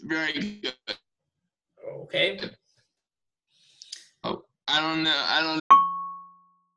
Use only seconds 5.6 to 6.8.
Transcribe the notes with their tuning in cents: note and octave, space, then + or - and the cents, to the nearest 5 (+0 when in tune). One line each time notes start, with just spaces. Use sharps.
C#6 -5